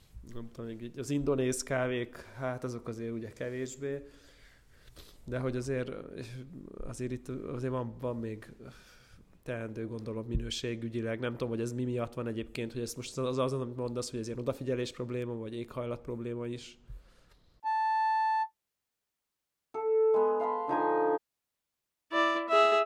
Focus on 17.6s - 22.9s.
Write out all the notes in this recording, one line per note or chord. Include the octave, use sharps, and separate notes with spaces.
A5
A4
G#3 B3
F5 A5 B5 C6
D3 F3 D#4 G#5
E4 D5
G#4 E5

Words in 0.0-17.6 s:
nem tudom, az indonéz kávék, hát azok azért ugye kevésbé, de hogy azért, azért itt azért van, van még teendő, gondolom, minőségügyileg. Nem tudom, hogy ez mi miatt van egyébként, hogy ez most az azon, amit mondasz, hogy ez ilyen odafigyelés probléma, vagy éghajlat probléma is.